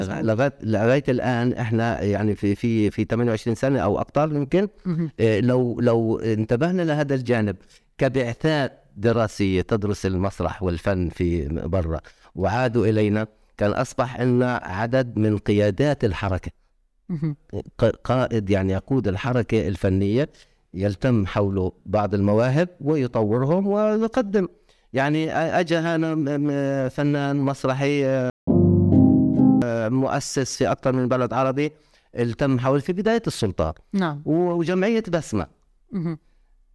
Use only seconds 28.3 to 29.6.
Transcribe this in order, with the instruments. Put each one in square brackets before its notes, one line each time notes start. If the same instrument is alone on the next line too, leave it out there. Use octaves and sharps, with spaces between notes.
[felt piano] G1 G2 F3
F2 C3 D#3 G#3 C4
C3 D#3 G#3 C4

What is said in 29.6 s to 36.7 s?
مؤسس في أكثر من بلد عربي التم حول في بداية السلطان نعم. وجمعية بسمة.